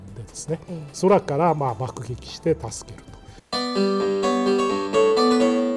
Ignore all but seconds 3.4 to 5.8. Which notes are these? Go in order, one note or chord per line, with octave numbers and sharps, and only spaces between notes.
B3 D5
G3
G2
B3 C#5
G3
C#5
G2
A2 C#5
B3 D5
B4
A2 C#5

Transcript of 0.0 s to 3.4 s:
でですね、え空からまあ爆撃して助けると、